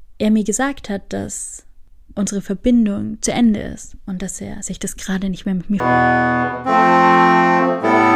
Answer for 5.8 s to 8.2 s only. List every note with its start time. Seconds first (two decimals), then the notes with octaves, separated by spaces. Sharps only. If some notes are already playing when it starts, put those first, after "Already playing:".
Already playing: E2 B2 B3
6.66 F3 A3 C4
7.82 A2 G3 B3 E4 A4